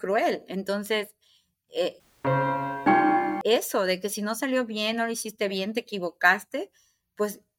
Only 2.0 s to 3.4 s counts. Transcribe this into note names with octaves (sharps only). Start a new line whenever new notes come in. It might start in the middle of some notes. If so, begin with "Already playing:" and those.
C#3 C5
G3 D#4 F4 G5 C#6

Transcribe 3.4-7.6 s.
eso, de que si no salió bien, no lo hiciste bien, te equivocaste, pues